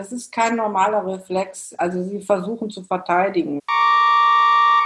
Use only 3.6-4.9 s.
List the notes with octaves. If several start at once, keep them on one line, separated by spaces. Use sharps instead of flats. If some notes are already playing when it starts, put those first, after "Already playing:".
A#5 C#6 D6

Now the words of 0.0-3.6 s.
Das ist kein normaler Reflex. Also sie versuchen zu verteidigen.